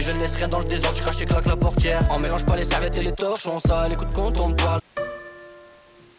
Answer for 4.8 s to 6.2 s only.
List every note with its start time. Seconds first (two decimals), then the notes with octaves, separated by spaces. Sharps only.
4.97 F4 D5